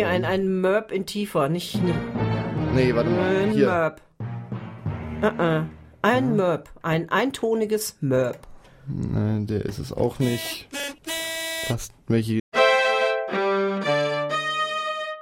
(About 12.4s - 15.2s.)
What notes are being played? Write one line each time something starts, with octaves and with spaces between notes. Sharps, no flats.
A4 C5 E5 G5
G3
D3 D5
D#5